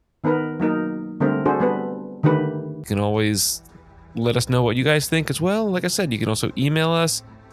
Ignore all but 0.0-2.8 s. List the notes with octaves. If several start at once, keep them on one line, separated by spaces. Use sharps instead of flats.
D#3 B3 D#4 A#4 B4
F#3 A#3 D#4 A#4
D3 G3 A3 C4 A#4
D4 F#4 G#4 A4 C5
G3 B3 B4
D3 D#3 A3 G4 B4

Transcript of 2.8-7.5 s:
can always let us know what you guys think as well. Like I said, you can also email us.